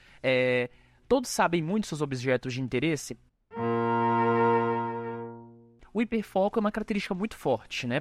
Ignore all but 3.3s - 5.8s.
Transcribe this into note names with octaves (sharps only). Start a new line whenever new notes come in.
A#2 A#4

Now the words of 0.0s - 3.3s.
É, todos sabem muito seus objetos de interesse?